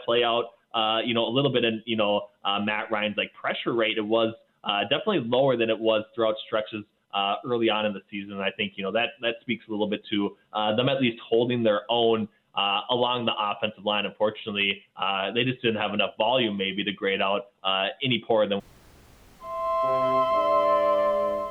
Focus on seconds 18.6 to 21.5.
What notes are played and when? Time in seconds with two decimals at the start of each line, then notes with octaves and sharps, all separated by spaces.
19.46 E5 C6
19.83 C3
20.32 G#2 D5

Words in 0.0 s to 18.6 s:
play out. Uh, you know, a little bit in you know uh, Matt Ryan's like pressure rate. It was uh, definitely lower than it was throughout stretches uh, early on in the season. And I think you know that that speaks a little bit to uh, them at least holding their own. Uh, along the offensive line, unfortunately, uh, they just didn't have enough volume maybe to grade out uh, any poorer than